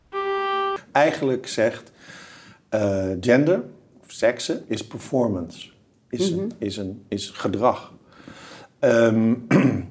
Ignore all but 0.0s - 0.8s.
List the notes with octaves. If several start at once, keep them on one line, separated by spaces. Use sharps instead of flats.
G4